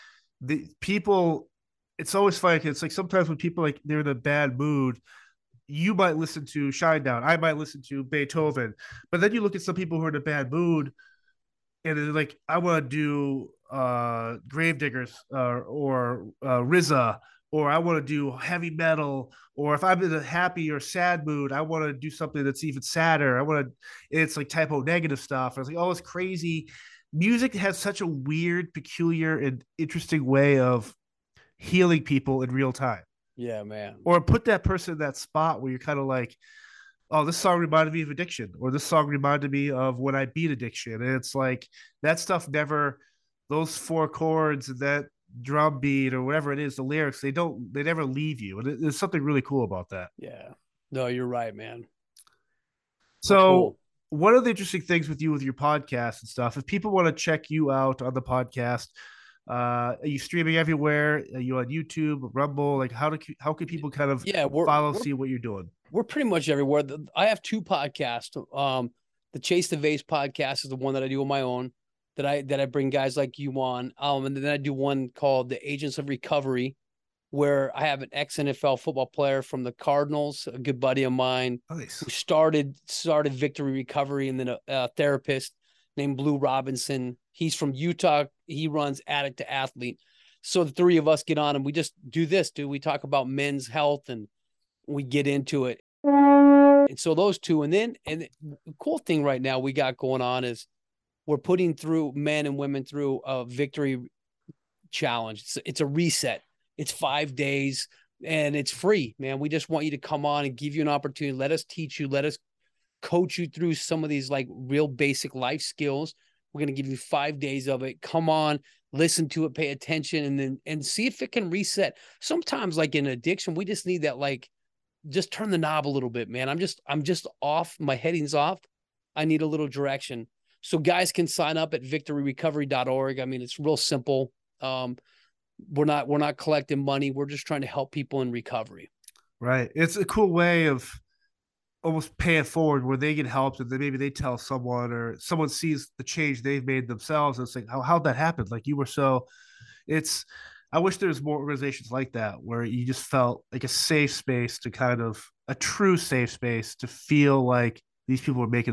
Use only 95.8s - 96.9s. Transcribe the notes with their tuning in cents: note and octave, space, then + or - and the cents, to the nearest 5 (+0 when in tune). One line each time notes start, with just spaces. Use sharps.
C#4 +30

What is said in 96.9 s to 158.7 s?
And so those two, and then and the cool thing right now we got going on is we're putting through men and women through a victory challenge. It's, it's a reset. It's five days and it's free, man. We just want you to come on and give you an opportunity. Let us teach you. Let us coach you through some of these like real basic life skills. We're going to give you five days of it. Come on, listen to it, pay attention, and then and see if it can reset. Sometimes, like in addiction, we just need that like just turn the knob a little bit, man. I'm just I'm just off. My heading's off. I need a little direction. So guys can sign up at victoryrecovery.org. I mean, it's real simple. Um, we're not we're not collecting money. We're just trying to help people in recovery. Right. It's a cool way of almost pay it forward where they get help and then maybe they tell someone or someone sees the change they've made themselves. And it's like, how, how'd that happen? Like you were so it's I wish there was more organizations like that where you just felt like a safe space to kind of a true safe space to feel like these people are making